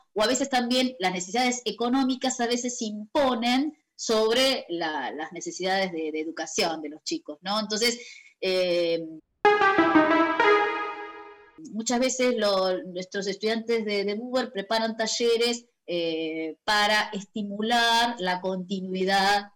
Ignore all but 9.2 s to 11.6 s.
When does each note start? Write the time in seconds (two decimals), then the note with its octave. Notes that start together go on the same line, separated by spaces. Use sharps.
9.45 G#4
9.61 G4
9.78 E4
9.95 D#4
10.11 E4
10.40 A#4
10.44 G#4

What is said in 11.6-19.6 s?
muchas veces nuestros estudiantes de, de preparan talleres eh, para estimular la continuidad